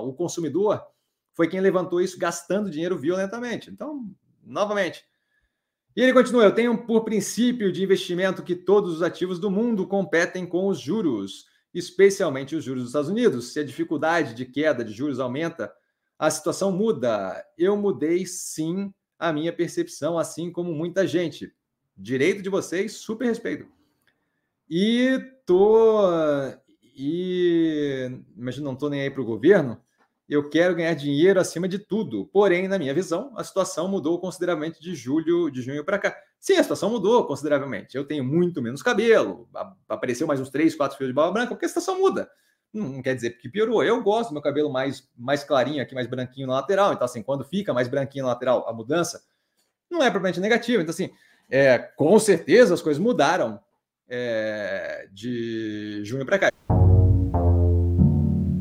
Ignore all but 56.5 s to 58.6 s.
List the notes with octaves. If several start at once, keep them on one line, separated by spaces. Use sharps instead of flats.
A#1 F#2 A2 E3
F2
D#2 D3 F#3 A3